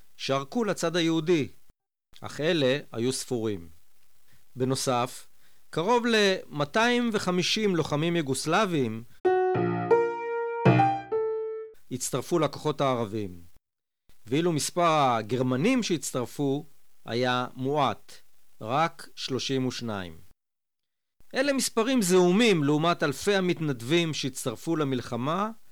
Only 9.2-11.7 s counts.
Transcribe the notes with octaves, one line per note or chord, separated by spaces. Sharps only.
F#4
A#1
A#4
B1
G5
A4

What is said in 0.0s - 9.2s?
שערקו לצד היהודי, אך אלה היו ספורים. בנוסף, קרוב ל-250 לוחמים יוגוסלבים